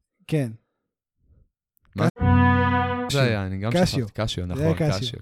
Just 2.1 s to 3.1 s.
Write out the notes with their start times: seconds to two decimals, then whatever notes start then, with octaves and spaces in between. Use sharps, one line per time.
2.21 F#2 C3 B3